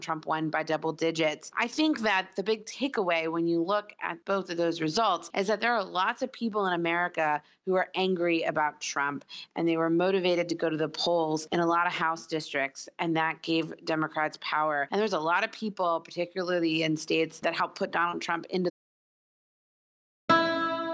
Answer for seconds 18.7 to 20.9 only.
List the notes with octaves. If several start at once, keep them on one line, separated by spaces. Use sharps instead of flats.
E4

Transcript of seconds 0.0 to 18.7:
Trump won by double digits. I think that the big takeaway when you look at both of those results is that there are lots of people in America who are angry about Trump and they were motivated to go to the polls in a lot of House districts, and that gave Democrats power. And there's a lot of people, particularly in states that helped put Donald Trump into